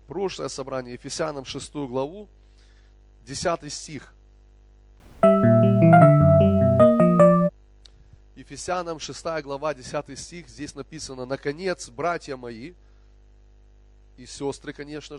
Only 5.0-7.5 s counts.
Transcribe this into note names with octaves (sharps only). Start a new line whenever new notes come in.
G3 E5
A#2
G3
E3
F5
D3 E5
F#2
G3
B2
A#3 D#5
F3 D#5
F3 D5